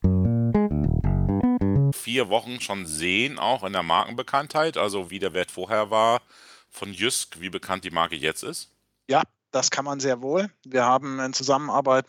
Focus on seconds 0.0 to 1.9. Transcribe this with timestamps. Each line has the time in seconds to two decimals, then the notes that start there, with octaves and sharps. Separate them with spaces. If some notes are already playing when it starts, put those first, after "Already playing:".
0.04 F#2
0.25 A#2
0.54 G#3
0.71 D2
0.84 D#1
1.04 F#1
1.29 G2
1.43 B3
1.61 G2
1.76 C#3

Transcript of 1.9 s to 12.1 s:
vier Wochen schon sehen, auch in der Markenbekanntheit, also wie der Wert vorher war von Jysk, wie bekannt die Marke jetzt ist? Ja, das kann man sehr wohl. Wir haben in Zusammenarbeit